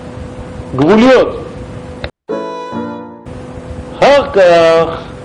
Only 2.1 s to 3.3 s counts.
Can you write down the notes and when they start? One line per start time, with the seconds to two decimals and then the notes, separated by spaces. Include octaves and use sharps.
2.29 F3 A3 C#4 E4 B4
2.72 A#2 F3 A#3 D4